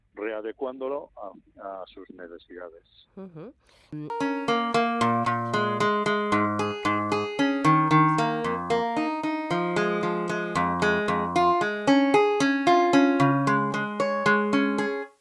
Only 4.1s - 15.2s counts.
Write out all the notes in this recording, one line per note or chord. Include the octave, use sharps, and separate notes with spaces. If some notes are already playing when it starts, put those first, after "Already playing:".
Already playing: A#4
C#4
A#3
A#3
A#2
A#2
G#3
G#3
G#3
G#2
G#4
G#2
G#4
C#4
D#3
D#3
A#3
F2
A#3
D#4
D#4
F3
G#3
F3
G#3
F2
G#3
F2
F4
G#3
C#4
G#4
C#4
F4
C#4
C#3
G#3
G#3
C#5
G#3
C#4
G#4